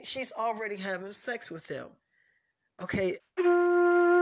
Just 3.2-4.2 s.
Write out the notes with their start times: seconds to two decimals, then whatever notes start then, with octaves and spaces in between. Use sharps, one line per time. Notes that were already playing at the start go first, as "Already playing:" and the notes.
3.38 F#4
3.42 F4